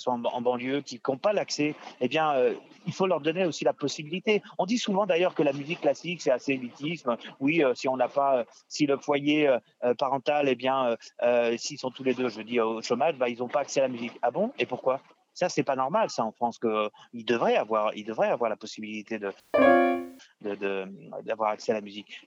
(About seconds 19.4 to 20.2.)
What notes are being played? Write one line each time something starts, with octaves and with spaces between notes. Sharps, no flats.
C4 F4 C#5 D5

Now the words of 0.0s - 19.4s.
soit en, banlieue, qui n'ont pas l'accès, eh bien, euh, il faut leur donner aussi la possibilité. On dit souvent d'ailleurs que la musique classique c'est assez élitisme. Oui, si on n'a pas, si le foyer parental, eh bien, s'ils sont tous les deux, je dis au chômage, bah, ils n'ont pas accès à la musique. Ah bon? Et pourquoi? Ça, c'est pas normal, ça, en France, qu'il devrait avoir, il devrait avoir la possibilité